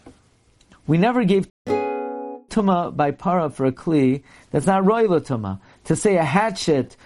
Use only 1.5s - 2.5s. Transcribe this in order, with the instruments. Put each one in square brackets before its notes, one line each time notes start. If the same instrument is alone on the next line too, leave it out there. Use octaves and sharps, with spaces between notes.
[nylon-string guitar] B3 C#4 G#4